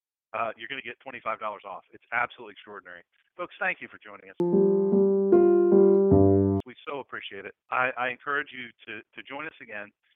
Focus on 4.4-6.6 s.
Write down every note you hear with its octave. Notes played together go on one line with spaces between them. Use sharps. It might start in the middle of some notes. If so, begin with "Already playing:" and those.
Already playing: F3
G3
G3
F4
G3
G2